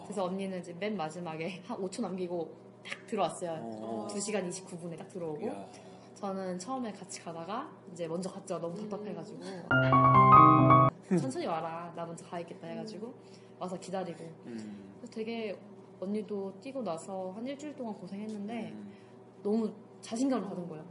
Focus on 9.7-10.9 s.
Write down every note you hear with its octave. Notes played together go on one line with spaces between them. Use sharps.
C3 F6
C3 C#6
C#6
G3 C6
D#6
D#3 C#6
C3
C#6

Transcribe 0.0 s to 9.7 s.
그래서 언니는 이제 맨 마지막에 한 5초 남기고 딱 들어왔어요 어. 2시간 29분에 딱 들어오고 야. 저는 처음에 같이 가다가 이제 먼저 갔죠. 너무 답답해가지고